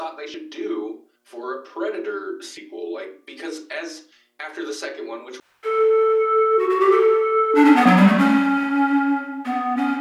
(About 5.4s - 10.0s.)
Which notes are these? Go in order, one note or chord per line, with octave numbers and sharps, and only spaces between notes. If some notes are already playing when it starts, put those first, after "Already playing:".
A4
F#4
F#4
G4
A4
D4
C#4
B3
F#3
G3
A3
C#4
B3
C#4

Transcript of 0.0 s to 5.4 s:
thought they should do for a Predator sequel. Like because as after the second one, which